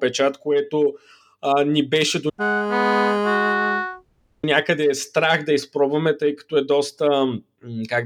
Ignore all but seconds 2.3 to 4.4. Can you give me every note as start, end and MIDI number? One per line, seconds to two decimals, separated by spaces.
2.40 3.78 56
2.40 2.60 78
2.71 3.12 59
3.25 3.96 66